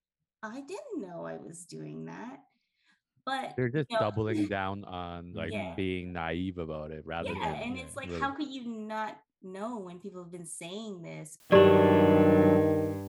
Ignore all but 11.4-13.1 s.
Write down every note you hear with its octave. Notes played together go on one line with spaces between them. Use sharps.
G2 D#3 F#3 D4 G4 D5